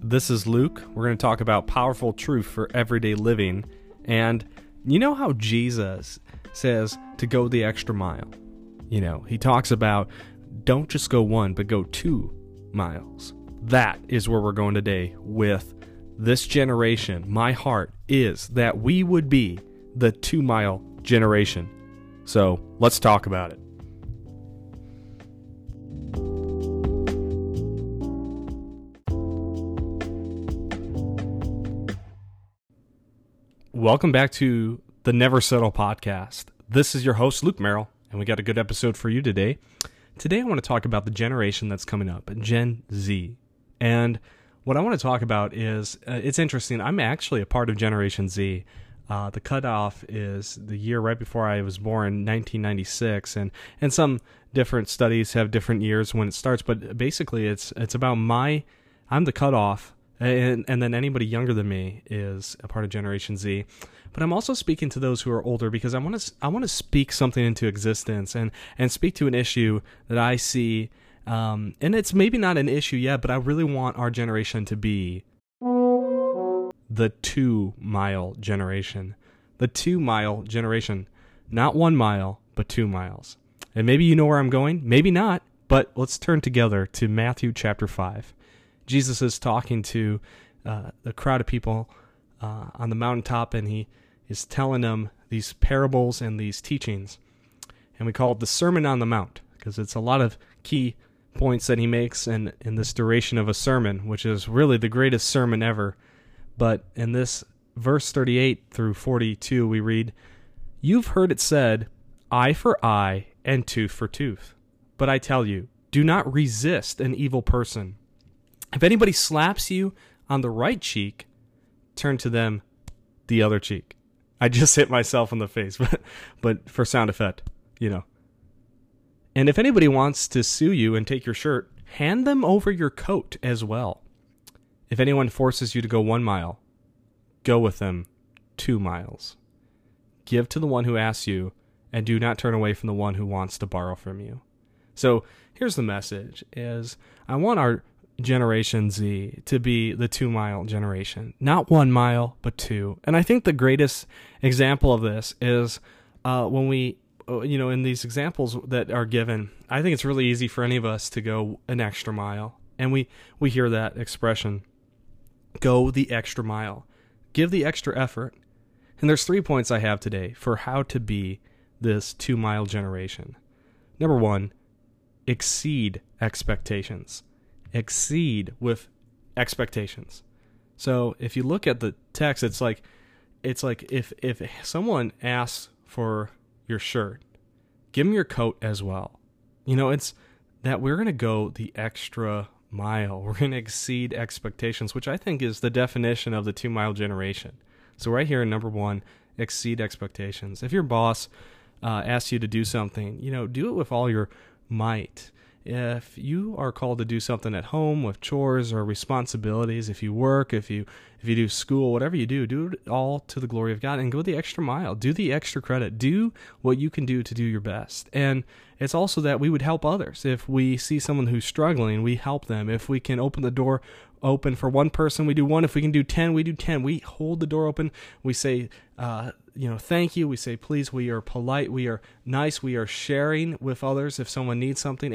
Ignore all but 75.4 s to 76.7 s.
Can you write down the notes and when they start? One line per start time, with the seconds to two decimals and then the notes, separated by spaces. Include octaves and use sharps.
75.62 B3
76.00 C5
76.34 F#3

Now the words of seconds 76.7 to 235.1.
the two mile generation, the two mile generation, not one mile, but two miles. And maybe you know where I'm going, maybe not. But let's turn together to Matthew chapter five. Jesus is talking to uh, the crowd of people uh, on the mountaintop, and he is telling them these parables and these teachings. And we call it the Sermon on the Mount because it's a lot of key points that he makes in, in this duration of a sermon, which is really the greatest sermon ever. But in this verse 38 through 42, we read, You've heard it said, eye for eye and tooth for tooth. But I tell you, do not resist an evil person. If anybody slaps you on the right cheek, turn to them the other cheek. I just hit myself in the face, but but for sound effect, you know. And if anybody wants to sue you and take your shirt, hand them over your coat as well. If anyone forces you to go one mile, go with them two miles. Give to the one who asks you, and do not turn away from the one who wants to borrow from you. So here's the message is I want our Generation Z to be the two mile generation. Not one mile, but two. And I think the greatest example of this is uh, when we, uh, you know, in these examples that are given, I think it's really easy for any of us to go an extra mile. And we, we hear that expression go the extra mile, give the extra effort. And there's three points I have today for how to be this two mile generation. Number one, exceed expectations exceed with expectations. So if you look at the text, it's like it's like if if someone asks for your shirt, give them your coat as well. You know, it's that we're going to go the extra mile. We're going to exceed expectations, which I think is the definition of the two mile generation. So right here in number one, exceed expectations. If your boss uh, asks you to do something, you know, do it with all your might if you are called to do something at home with chores or responsibilities, if you work, if you if you do school, whatever you do, do it all to the glory of God and go the extra mile. Do the extra credit. Do what you can do to do your best. And it's also that we would help others. If we see someone who's struggling, we help them. If we can open the door open for one person, we do one. If we can do 10, we do 10. We hold the door open. We say, uh, you know, thank you. We say, please. We are polite. We are nice. We are sharing with others if someone needs something.